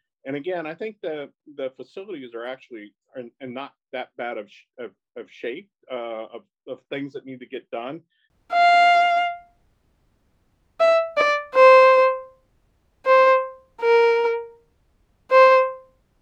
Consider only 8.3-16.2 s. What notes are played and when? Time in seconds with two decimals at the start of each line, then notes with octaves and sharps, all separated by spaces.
8.53 F5
10.80 E5
11.18 D5
11.55 C5
13.06 C5
13.81 A#4
15.31 C5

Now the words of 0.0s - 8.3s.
and again, I think the the facilities are actually and, not that bad of, of, of shape uh, of of things that need to get done.